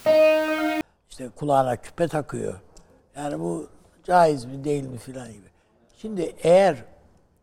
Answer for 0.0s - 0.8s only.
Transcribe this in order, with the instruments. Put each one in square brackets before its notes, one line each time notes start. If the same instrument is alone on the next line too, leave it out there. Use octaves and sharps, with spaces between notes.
[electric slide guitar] D#4 [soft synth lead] D#5
[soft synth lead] D#5
F5